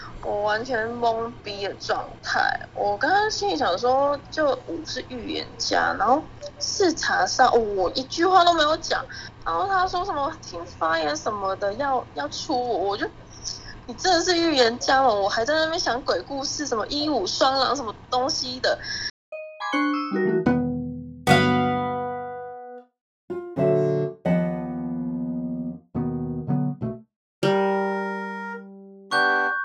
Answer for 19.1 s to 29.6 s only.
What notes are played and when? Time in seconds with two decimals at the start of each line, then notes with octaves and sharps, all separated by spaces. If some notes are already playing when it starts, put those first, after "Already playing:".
19.32 D#5
19.60 G#5 B5 C6 D6 G#6
19.72 D4 C5 C#6 F#6 C#7 G7
19.93 D#6 E6
20.11 G3 D#4 F#4 A#4
20.25 E3 A3 F#4
20.46 E1 D#3 B3
21.27 D2 G2 F#3 B3 B4 F5
23.30 F4
23.56 A#2 D3 F#3 C5 E5
24.25 D#2 F3 B3 D#5 F#5 A5
25.94 D#2 B2 D#3 B3
26.47 B2 D3 F#3 B3
26.81 A#1 B2 A3
27.43 G3 A#4
29.11 B3 D4 G4 C#6 F#6 G6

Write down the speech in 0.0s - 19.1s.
我完全懵逼的状态。我刚刚心里想说，就五是预言家，然后视察上、我一句话都没有讲。然后他说什么听发言什么的要要出我，我就你真的是预言家吗？我还在那边想鬼故事，什么一五双狼什么东西的，